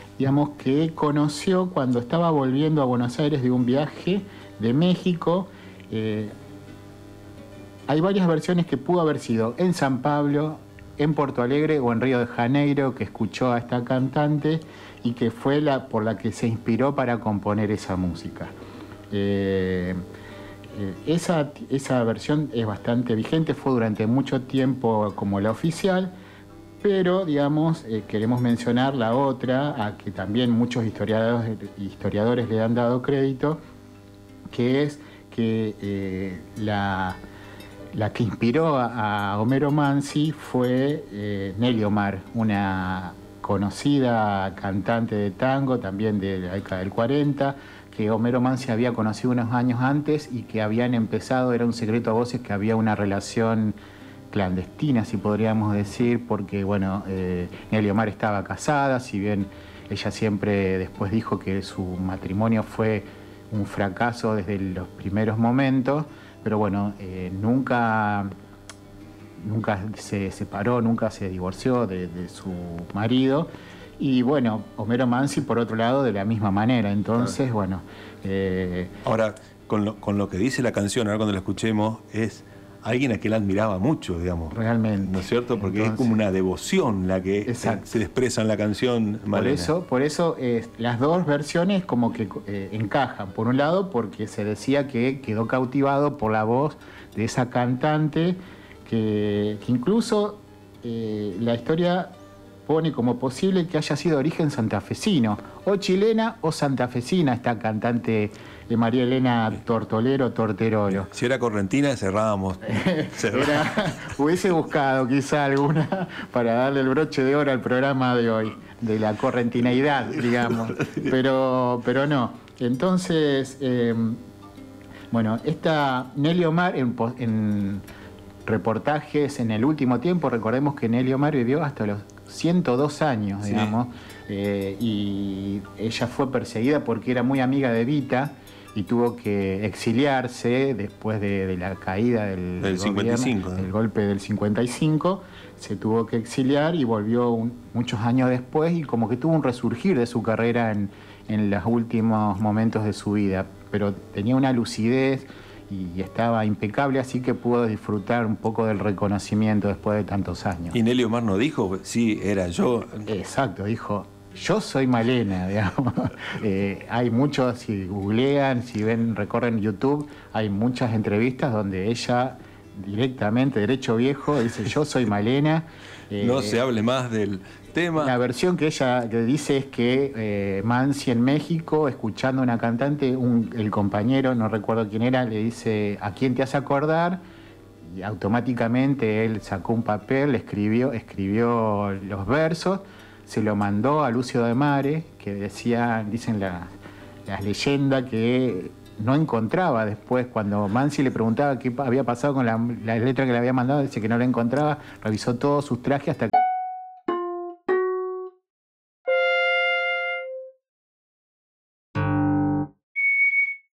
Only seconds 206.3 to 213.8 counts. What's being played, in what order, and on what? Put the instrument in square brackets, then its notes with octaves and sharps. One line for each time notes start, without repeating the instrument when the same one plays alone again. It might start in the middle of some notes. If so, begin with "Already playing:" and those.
[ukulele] F#5
F4
F#4
[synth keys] C5 [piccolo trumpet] F5
[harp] G1
[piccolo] C#7